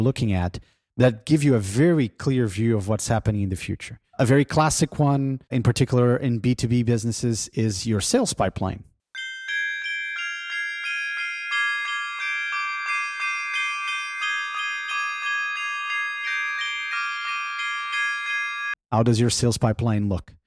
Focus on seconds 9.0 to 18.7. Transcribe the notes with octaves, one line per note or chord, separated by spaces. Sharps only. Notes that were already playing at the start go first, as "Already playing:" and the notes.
G6 C7 G7
G#6 D7 G7
G#6 D7 G7
F6 G#6 C7 F7
F6 G#6 C7 F7
F6 C7 D#7 G7
F6 C7 D#7 G7
D6 G#6 C7 G7
D6 G#6 C7 G7
D6 G6 D7
D6 G6 D7
D6 G6 C7 D#7
D6 G6 C7 D#7
G6 C7 D#7 G7
G6 C7 D#7 G7
D#6 G#6 D#7 G7
D#6 G#6 D#7 G7
D6 G#6 D#7 G7
D6 G#6 D#7 G7
G#6 C7 F7
G#6 C7 F7
G6 A#6 D7 G7
G6 A#6 D7 G7
D6 F6 A#6 D#7
D6 F6 A#6 D#7
G#6 C7 D#7 G7
G#6 C7 D#7 G7
G#6 D#7 G7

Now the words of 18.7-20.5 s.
How does your sales pipeline look?